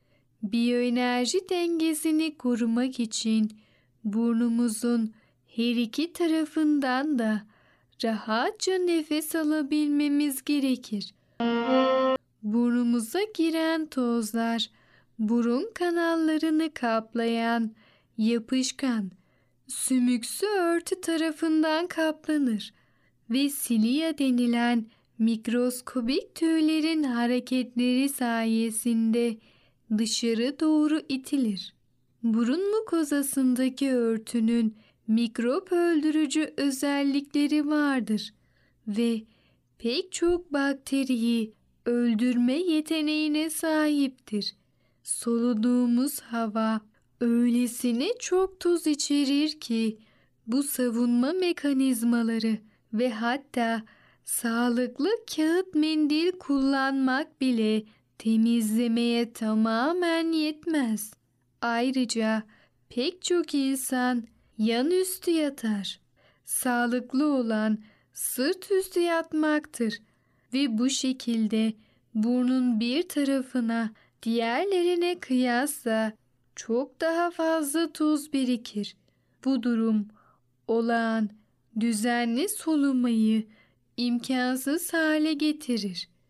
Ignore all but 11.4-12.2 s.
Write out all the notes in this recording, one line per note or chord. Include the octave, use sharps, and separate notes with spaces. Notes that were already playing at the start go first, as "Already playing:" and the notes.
Already playing: A#3
C4